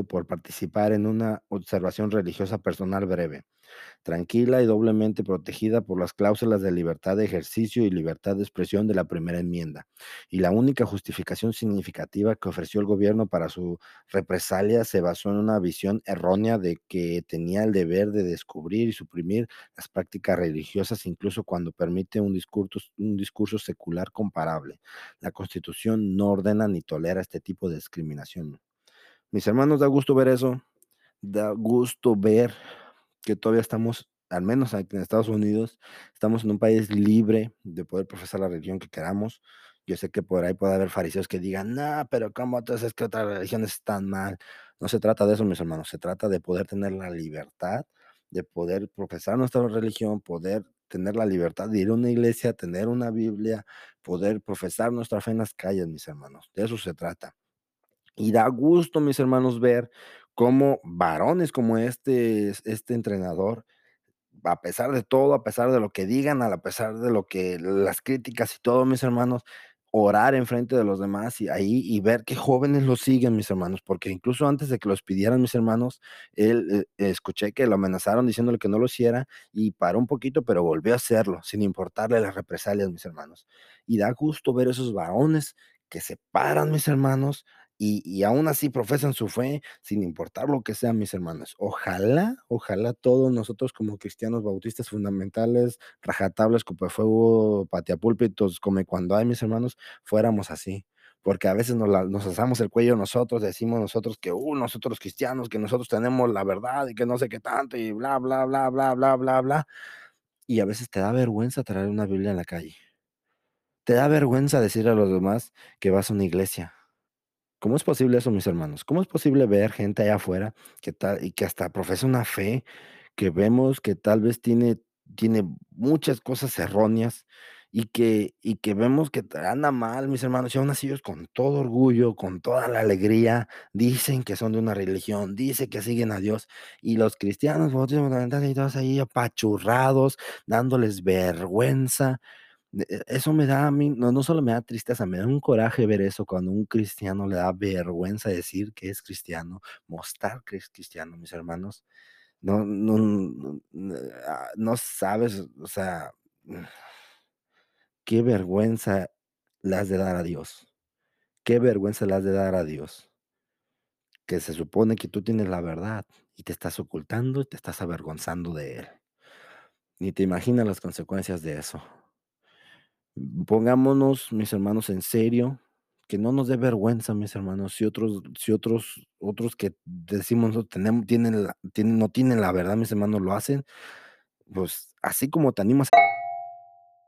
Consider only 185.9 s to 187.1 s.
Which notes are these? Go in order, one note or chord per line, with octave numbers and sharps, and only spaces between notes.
F5 G5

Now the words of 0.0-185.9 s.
por participar en una observación religiosa personal breve. Tranquila y doblemente protegida por las cláusulas de libertad de ejercicio y libertad de expresión de la primera enmienda. Y la única justificación significativa que ofreció el gobierno para su represalia se basó en una visión errónea de que tenía el deber de descubrir y suprimir las prácticas religiosas incluso cuando permite un discurso, un discurso secular comparable. La Constitución no ordena ni tolera este tipo de discriminación. Mis hermanos, da gusto ver eso, da gusto ver que todavía estamos, al menos en Estados Unidos, estamos en un país libre de poder profesar la religión que queramos. Yo sé que por ahí puede haber fariseos que digan, no, pero ¿cómo entonces que otras religiones están mal? No se trata de eso, mis hermanos, se trata de poder tener la libertad, de poder profesar nuestra religión, poder tener la libertad de ir a una iglesia, tener una Biblia, poder profesar nuestra fe en las calles, mis hermanos. De eso se trata. Y da gusto, mis hermanos, ver cómo varones como este, este entrenador, a pesar de todo, a pesar de lo que digan, a pesar de lo que las críticas y todo, mis hermanos, orar en frente de los demás y ahí y ver qué jóvenes lo siguen, mis hermanos, porque incluso antes de que los pidieran mis hermanos, él eh, escuché que lo amenazaron diciéndole que no lo hiciera y paró un poquito, pero volvió a hacerlo, sin importarle las represalias, mis hermanos. Y da gusto ver esos varones que se paran, mis hermanos, y, aún así profesan su fe sin importar lo que sean mis hermanos. Ojalá, ojalá todos nosotros como cristianos bautistas fundamentales, rajatables, fuego, patiapúlpitos, como cuando hay mis hermanos, fuéramos así. Porque a veces nos, nos asamos el cuello nosotros, decimos nosotros que, uh, nosotros cristianos, que nosotros tenemos la verdad y que no sé qué tanto y bla, bla, bla, bla, bla, bla, bla. Y a veces te da vergüenza traer una Biblia en la calle. Te da vergüenza decir a los demás que vas a una iglesia ¿Cómo es posible eso, mis hermanos? ¿Cómo es posible ver gente allá afuera que tal y que hasta profesa una fe que vemos que tal vez tiene, tiene muchas cosas erróneas y que, y que vemos que anda mal, mis hermanos, y aún así ellos con todo orgullo, con toda la alegría, dicen que son de una religión, dicen que siguen a Dios, y los cristianos, y todos ahí apachurrados, dándoles vergüenza, eso me da a mí, no, no solo me da tristeza, me da un coraje ver eso cuando un cristiano le da vergüenza decir que es cristiano, mostrar que es cristiano, mis hermanos. No, no, no, ah, no sabes, o sea, qué vergüenza le has de dar a Dios. Qué vergüenza le has de dar a Dios. Que se supone que tú tienes la verdad y te estás ocultando y te estás avergonzando de Él. Ni te imaginas las consecuencias de eso. Pongámonos, mis hermanos, en serio, que no nos dé vergüenza, mis hermanos, si otros, si otros, otros que decimos no tenemos, tienen, tienen, no tienen la verdad, mis hermanos, lo hacen, pues así como te animas